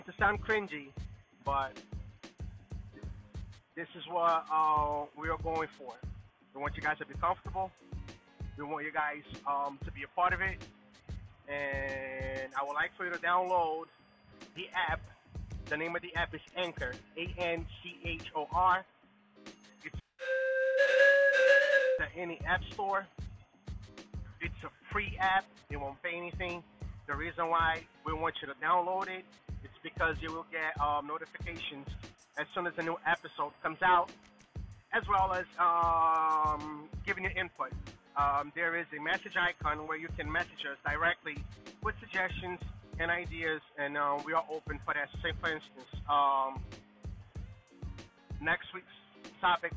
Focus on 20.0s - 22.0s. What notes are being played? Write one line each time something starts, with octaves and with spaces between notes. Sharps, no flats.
C5
C#5
C5
C#5
C5
C#5
D5
C#5
C5